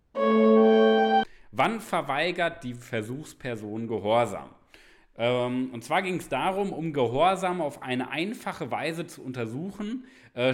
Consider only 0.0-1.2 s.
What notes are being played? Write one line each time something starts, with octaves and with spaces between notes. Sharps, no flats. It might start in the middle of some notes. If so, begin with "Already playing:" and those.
A3 C#5
G5